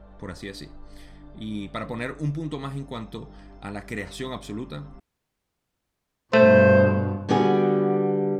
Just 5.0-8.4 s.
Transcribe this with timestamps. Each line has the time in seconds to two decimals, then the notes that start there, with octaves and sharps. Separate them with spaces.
6.33 G2 B2 A3 C5
7.29 D3 G3 B3 F#4 G#4